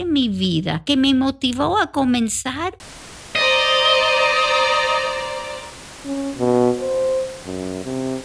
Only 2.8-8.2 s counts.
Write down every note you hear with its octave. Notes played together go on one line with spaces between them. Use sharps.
C5 D5 D#5 A#5
C#4
B2
C5
F#2
C3